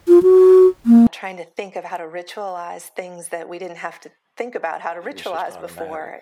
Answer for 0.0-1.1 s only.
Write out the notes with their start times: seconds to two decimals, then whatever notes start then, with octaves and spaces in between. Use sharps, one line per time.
0.08 F4
0.23 F#4
0.86 A#3